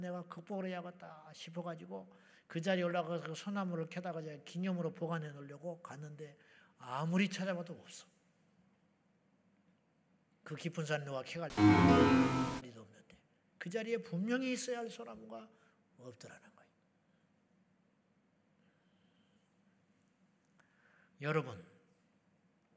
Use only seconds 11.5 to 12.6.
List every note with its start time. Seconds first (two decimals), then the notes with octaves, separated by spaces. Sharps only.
11.57 G#2
11.68 F2
11.78 C#3
11.88 B3
11.99 C3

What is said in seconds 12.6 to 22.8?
리도 없는데 그 자리에 분명히 있어야 할 소나무가 없더라는 거예요. 여러분,